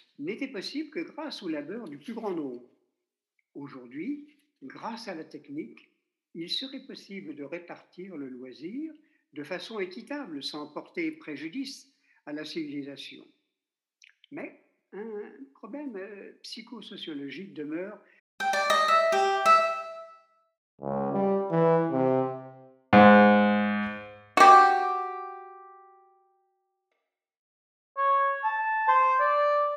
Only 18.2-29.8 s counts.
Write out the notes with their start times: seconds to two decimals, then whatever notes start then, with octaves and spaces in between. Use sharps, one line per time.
18.40 G5
18.53 D5
18.70 D#5
18.88 E5
19.12 G4
19.46 E5
20.81 C#2
21.13 G3
21.51 E3
21.92 C3
22.93 G#2
24.37 F#4 G4
27.97 C#5
28.44 A5
28.88 C5
29.20 D5